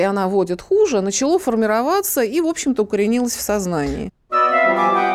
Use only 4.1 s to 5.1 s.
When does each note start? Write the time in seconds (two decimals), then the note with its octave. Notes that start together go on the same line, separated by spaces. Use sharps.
4.32 B3 F#4 D5 D#5 E6
4.51 C4 E5 F5
4.65 F3 G3 B3
4.77 G#5 D6
4.95 D#5 F#5 G5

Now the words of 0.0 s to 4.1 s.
она водит хуже, начало формироваться и, в общем-то, укоренилось в сознании.